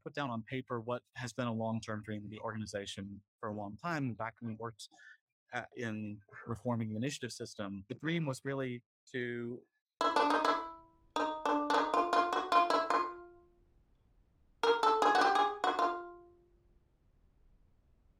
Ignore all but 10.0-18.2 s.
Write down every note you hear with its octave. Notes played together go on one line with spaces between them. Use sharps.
E4
D4
D#4
E4
D#4
D4
D4
D#4
F4
F4
F#4
F4
E4
F4
A#4
A4
G#4
F#4
G4
G#4
F#4
F4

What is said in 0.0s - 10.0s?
put down on paper what has been a long-term dream of the organization for a long time. Back when we worked at, in reforming the initiative system, the dream was really to,